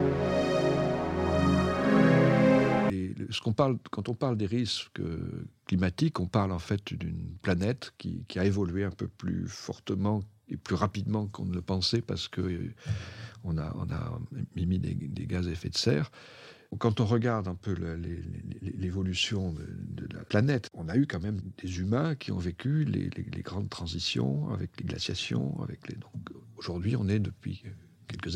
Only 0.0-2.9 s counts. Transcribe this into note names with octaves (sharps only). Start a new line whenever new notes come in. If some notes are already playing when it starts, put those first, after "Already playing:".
Already playing: E2 C#3 F#3
D#5
D#5
C3 E3 G#3 C4 C#5
C5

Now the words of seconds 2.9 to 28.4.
ce qu'on parle, quand on parle des risques climatiques, on parle en fait d'une planète qui, a évolué un peu plus fortement et plus rapidement qu'on ne le pensait parce que on a, on a émis des, gaz à effet de serre. Quand on regarde un peu l'évolution de, la planète, on a eu quand même des humains qui ont vécu les, grandes transitions avec les glaciations, avec les. Donc aujourd'hui, on est depuis quelques